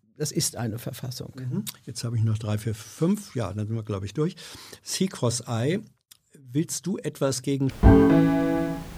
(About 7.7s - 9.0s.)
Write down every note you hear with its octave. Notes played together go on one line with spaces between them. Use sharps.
A2 F3 A3 C#4 G4
E3